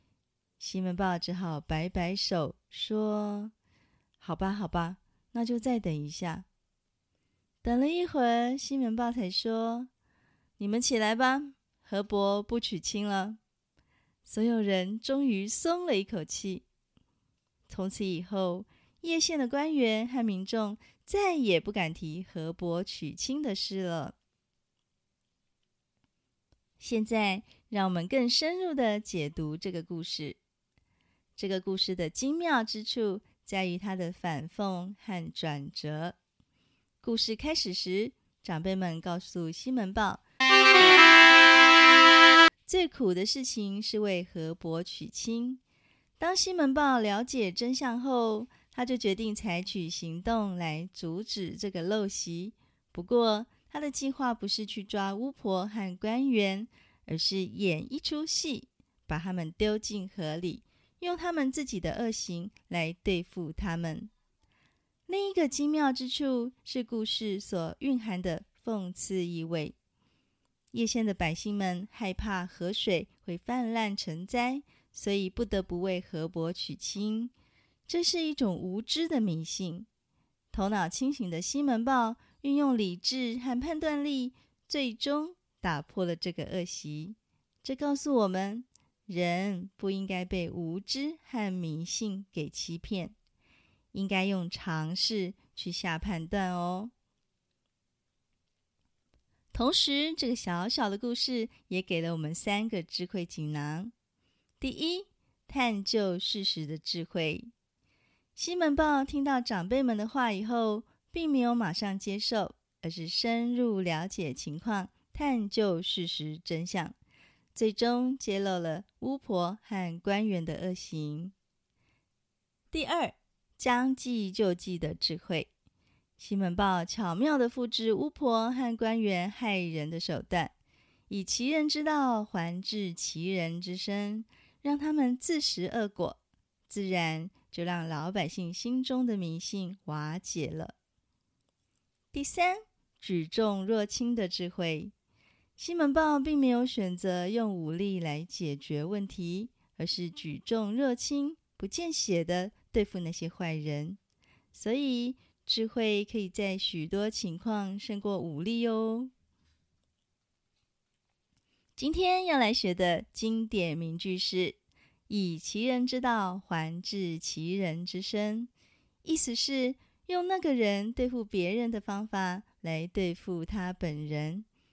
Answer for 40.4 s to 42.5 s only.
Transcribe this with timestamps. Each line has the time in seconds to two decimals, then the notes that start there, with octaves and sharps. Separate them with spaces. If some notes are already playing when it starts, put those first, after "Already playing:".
Already playing: C4
40.50 G4
40.64 G4
40.74 F#4
40.81 E4
40.89 D4
40.97 C4 E4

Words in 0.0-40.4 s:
西门豹只好摆摆手说：“好吧，好吧，那就再等一下。”等了一会儿，西门豹才说：“你们起来吧，河伯不娶亲了。”所有人终于松了一口气。从此以后，叶县的官员和民众再也不敢提河伯娶亲的事了。现在，让我们更深入的解读这个故事。这个故事的精妙之处在于它的反讽和转折。故事开始时，长辈们告诉西门豹，